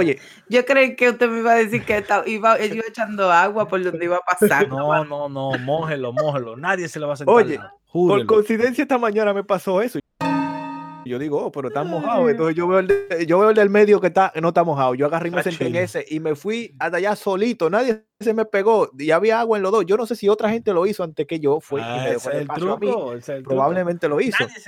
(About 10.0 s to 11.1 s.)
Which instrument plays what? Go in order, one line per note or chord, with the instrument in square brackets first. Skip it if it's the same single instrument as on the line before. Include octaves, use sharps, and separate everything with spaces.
[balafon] E3 C#4 [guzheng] D#4 A5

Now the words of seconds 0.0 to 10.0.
Oye, Yo creí que usted me iba a decir que estaba, iba, yo iba echando agua por donde iba pasando. No, no, no, mójelo, mójelo. Nadie se le va a sentar. Oye, al por coincidencia esta mañana me pasó eso.